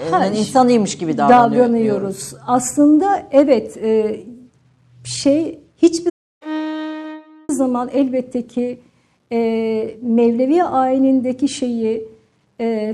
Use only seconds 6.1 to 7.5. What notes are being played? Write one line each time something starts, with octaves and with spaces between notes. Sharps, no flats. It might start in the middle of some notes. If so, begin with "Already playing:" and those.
D#4